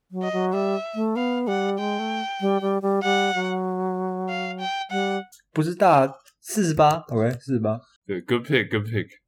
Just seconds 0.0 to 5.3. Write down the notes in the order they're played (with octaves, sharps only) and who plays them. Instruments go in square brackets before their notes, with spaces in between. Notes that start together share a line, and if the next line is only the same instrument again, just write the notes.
[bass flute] F#3
[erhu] D#5
[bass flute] F#3
[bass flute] G3 [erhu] E5
[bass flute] A3
[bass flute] B3 [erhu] F5
[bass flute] G3 [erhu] F#5
[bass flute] G#3 [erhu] G5
[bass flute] A3
G3
G3
G3
[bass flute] G3 [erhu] F#5
[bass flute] F#3
[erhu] F5
G5
[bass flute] G3 [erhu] F#5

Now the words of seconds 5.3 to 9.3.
不是大 四十八，OK，四十八，对，Good pick，Good pick，